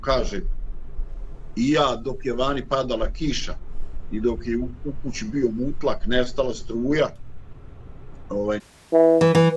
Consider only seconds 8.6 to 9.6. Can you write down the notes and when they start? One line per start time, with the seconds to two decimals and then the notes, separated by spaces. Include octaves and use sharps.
8.92 E3
9.21 E3
9.35 E3